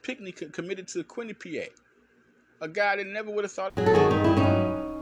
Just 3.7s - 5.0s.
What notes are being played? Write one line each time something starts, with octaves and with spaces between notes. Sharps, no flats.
F#3 G#4
A4
D#3 F#4 G#4
G2 D#4
G2 E4
C#4 D#4
F#3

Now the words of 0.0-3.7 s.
Pinckney committed to Quinnipiac. A guy that never would have thought